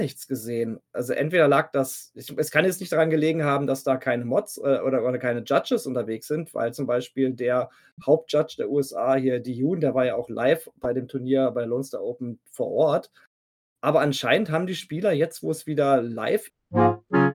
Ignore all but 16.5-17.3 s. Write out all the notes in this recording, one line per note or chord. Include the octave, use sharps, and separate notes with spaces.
G#2 F3 A#3 F4 G#4
C#3 F#3 C#4 F4 G#4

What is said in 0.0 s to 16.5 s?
nichts gesehen. Also entweder lag das, es kann jetzt nicht daran gelegen haben, dass da keine Mods äh, oder, oder keine Judges unterwegs sind, weil zum Beispiel der Hauptjudge der USA hier, Diyun, der war ja auch live bei dem Turnier bei Lone Star Open vor Ort. Aber anscheinend haben die Spieler jetzt, wo es wieder live